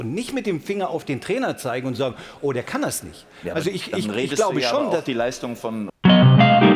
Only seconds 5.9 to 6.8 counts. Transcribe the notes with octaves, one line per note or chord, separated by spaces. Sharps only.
F#3 B3 D#5
C3
G#3 D#5 F5
G3 A3 A#3 D#4 G4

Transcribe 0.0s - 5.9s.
und nicht mit dem Finger auf den Trainer zeigen und sagen, oh, der kann das nicht. Ja, also ich, ich, ich glaube schon, aber dass die Leistung von